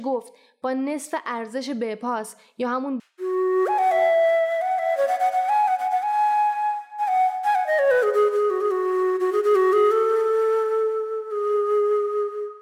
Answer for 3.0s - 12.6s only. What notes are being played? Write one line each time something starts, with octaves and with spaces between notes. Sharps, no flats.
F#4
G#5
F#5
E5
F#5
E5
C#5
F#5
F#5
F#5
G#5
F#5
F#5
F#5
G#5
G#5
F#5
G#5
F#5
D#5
C#5
B4
G#4
G#4
G#4
F#4
G#4
F#4
F#4
G#4
G#4
F#4
G#4
A4
G#4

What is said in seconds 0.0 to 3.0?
گفت با نصف ارزش بپاس یا همون